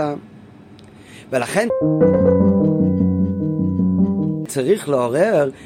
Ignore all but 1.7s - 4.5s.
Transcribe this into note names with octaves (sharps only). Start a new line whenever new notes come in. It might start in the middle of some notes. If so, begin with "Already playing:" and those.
Already playing: C5
D#3
F#2 B4
C5
F#2
B4
G3
D#3
F#2
F#2
G3
D#3
F#2
F#2
G3
D#3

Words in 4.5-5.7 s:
צריך לעורר,